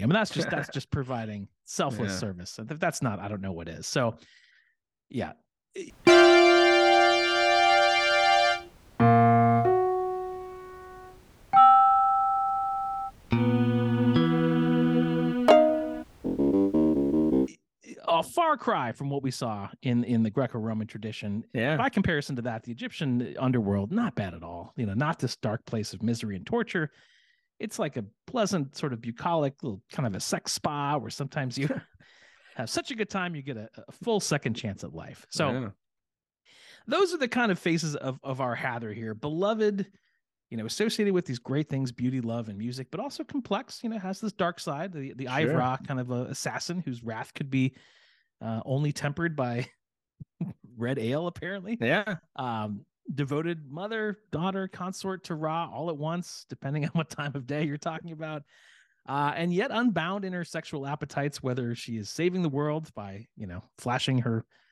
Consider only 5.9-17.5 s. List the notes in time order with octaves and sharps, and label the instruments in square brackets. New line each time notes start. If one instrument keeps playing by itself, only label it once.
[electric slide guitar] F4 E5 [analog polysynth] D5 F5 G5
[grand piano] A#2
F#4
[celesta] G5 E6
[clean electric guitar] A#2 [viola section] B3
[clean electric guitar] E3
[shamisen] D#4 F5
[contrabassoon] F1
C#2
G2
D#2
C#2
D#2
C2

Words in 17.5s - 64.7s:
a far cry from what we saw in in the Greco-Roman tradition yeah. by comparison to that, the Egyptian underworld, not bad at all. You know, not this dark place of misery and torture. It's like a pleasant, sort of bucolic, little kind of a sex spa where sometimes you have such a good time, you get a, a full second chance at life. So Yeah. Those are the kind of faces of of our Hather here, beloved. You know, associated with these great things, beauty, love, and music, but also complex. You know, has this dark side, the the Eye of Ra, kind of a assassin whose wrath could be uh, only tempered by red ale, apparently yeah. um, devoted mother, daughter, consort to Ra all at once, depending on what time of day you're talking about. Uh, and yet unbound in her sexual appetites, whether she is saving the world by, you know, flashing her